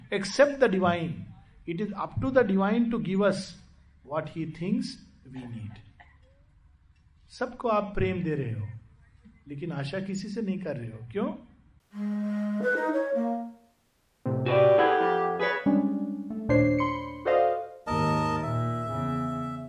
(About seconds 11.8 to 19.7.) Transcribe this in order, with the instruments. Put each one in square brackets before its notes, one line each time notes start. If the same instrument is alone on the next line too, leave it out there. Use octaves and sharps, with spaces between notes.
[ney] G#3
B4
D#4
C#5
A#3
[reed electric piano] A2 C3 C4
[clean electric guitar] F#4 B4 D5 [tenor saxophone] G4
[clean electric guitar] E4 G#4 B4 [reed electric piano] A4 F#5 G#6
[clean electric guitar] F2
[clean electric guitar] G#4 C#5 [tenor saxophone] B4
[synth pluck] G3 G#3 C#4 D4
A3
D#2 A#2 D4 C5 C#5 C7
B5 C6 C#7
F#4 A4 C5 D5 D#5 F5
[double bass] D#2 G#2 [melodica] A#4 D#5 A5
[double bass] A#2 [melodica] E5
[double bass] E2 C#3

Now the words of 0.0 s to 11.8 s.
except the divine it is up to the divine to give us what he thinks we need सबको आप प्रेम दे रहे हो, लेकिन आशा किसी से नहीं कर रहे हो। क्यों?